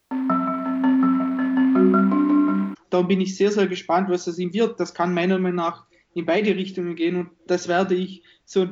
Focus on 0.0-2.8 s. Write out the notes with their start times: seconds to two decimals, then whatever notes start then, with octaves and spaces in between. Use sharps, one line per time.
0.11 C4
0.30 F#3
0.47 F#3
0.66 C4
0.84 C4
1.03 F#3
1.20 F#3
1.39 C4
1.57 C4
1.75 G3 F#4
1.94 G3
2.12 D4
2.30 D4
2.48 G3